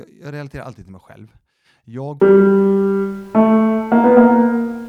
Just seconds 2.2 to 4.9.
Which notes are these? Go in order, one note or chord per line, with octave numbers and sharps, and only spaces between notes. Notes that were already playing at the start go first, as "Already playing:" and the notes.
G3
A3
A#3
B3
A#3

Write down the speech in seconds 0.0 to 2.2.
jag, jag relaterar alltid till mig själv. Jag